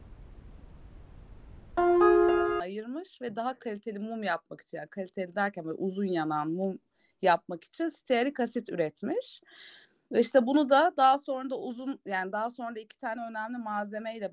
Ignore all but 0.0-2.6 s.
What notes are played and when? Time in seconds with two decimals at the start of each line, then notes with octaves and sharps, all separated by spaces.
1.77 F4
2.01 G#4
2.28 F5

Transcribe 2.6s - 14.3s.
ayırmış ve daha kaliteli mum yapmak için yani kaliteli derken böyle uzun yanan mum yapmak için stearik asit üretmiş. Ve işte bunu da daha sonra da uzun yani daha sonra da iki tane önemli malzemeyle